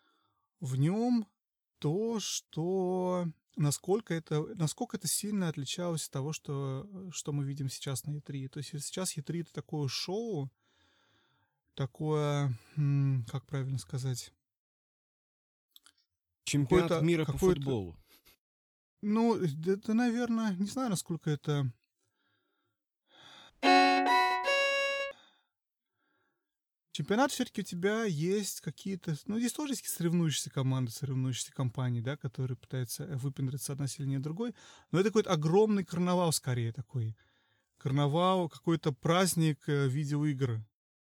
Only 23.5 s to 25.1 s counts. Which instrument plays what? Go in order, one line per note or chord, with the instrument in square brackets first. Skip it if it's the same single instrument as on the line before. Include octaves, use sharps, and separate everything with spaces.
[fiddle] C#4 F#4
F#4 B5
C#5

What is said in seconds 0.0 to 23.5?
в нем то, что насколько это, насколько это сильно отличалось от того, что, что мы видим сейчас на E3. То есть сейчас E3— это такое шоу, такое, как правильно сказать, Чемпионат мира по футболу. Ну, это, наверное, не знаю, насколько это...